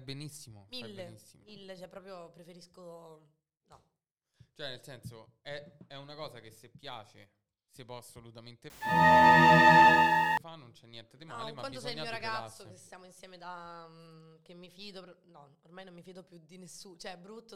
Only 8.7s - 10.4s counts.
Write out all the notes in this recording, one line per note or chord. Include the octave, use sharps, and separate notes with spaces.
E2 E3 D#5 A5 A#5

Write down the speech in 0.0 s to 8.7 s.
benissimo. fai mille, benissimo. mille, cioè proprio preferisco no. Cioè, nel senso, è, è una cosa che se piace si può assolutamente